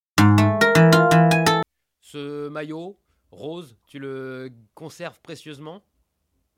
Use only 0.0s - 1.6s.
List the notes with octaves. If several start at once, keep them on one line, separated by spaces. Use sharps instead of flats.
G#2
A3
A#4
E3
F4
E3
G#5
A4